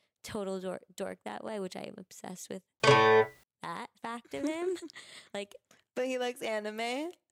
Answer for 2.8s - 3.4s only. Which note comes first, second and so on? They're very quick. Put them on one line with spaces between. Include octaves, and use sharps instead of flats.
A3 C#3 A2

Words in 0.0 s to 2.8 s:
total dork, dork that way, which I am obsessed with